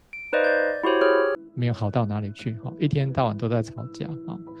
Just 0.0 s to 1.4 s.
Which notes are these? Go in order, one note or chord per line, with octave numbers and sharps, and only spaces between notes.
D7
D#4 B4 C5 D5 D#5 F5
D5 G6
E4 F#4 G4 C5 C#5
G4 G#4 C#5 F6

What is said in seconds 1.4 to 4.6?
没有好到哪里去哈，一天到晚都在吵架啊，